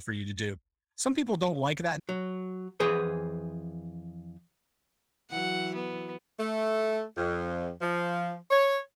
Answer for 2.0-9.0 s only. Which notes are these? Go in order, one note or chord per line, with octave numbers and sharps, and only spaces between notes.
F#3
F2 E3 G#4 B4 C5
E3 F#3 F#5
B3
A3
F2
F3
C#5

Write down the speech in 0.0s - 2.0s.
for you to do. Some people don't like that